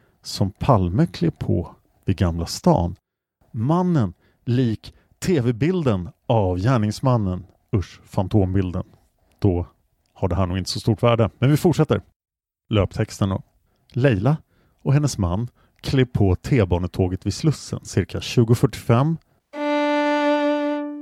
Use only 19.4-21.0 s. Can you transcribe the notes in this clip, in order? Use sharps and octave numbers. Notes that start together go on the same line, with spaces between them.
D4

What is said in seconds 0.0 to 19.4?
som Palme klev på vid Gamla stan. Mannen lik tv-bilden av gärningsmannen, usch, fantombilden. Då har det här nog inte så stort värde. Men vi fortsätter. Löptexten då. Leila och hennes man klev på T-banetåget vid Slussen cirka 20.45